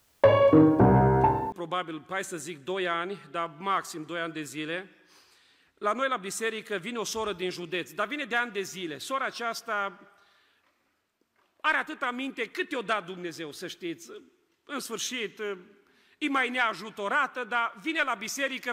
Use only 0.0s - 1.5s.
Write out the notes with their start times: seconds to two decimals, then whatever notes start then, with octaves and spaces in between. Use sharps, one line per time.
0.24 C#5
0.53 D#3
0.80 C2
1.24 A5